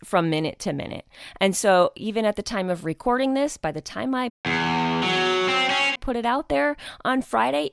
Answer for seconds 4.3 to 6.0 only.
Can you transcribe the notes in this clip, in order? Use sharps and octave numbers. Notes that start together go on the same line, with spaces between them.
E2
F#3
C4
C#4